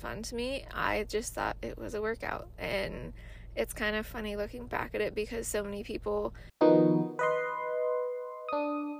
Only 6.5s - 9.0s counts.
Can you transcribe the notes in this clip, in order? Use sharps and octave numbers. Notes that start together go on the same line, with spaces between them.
D#3 F3 B3 D#4 F#4
B4 D#5 C6
D4 D#6